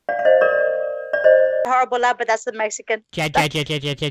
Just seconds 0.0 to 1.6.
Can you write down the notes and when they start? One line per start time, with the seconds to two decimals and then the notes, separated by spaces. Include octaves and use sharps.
0.09 D5 F5
0.19 F5
0.25 C5 D#5
0.41 A#4 D5
1.13 D5
1.24 C5 D#5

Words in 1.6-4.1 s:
horrible laugh, but that's the Mexican. yeah, yeah, yeah, yeah, yeah,